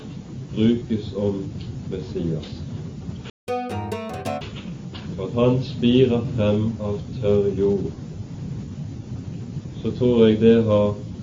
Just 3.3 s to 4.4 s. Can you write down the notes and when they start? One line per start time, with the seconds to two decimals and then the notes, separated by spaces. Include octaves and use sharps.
3.48 B3
3.69 F2 G#2 A#4
3.92 A3 A#4
4.09 E2 C3
4.25 D3 A3 C4